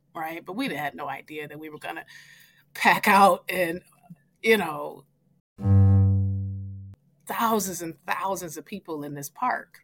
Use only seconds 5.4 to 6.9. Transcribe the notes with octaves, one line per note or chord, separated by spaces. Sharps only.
G2